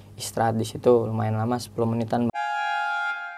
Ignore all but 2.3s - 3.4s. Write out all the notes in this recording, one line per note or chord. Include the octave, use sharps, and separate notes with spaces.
F5 G5 G#5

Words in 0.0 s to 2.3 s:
Istirahat di situ lumayan lama 10 menitan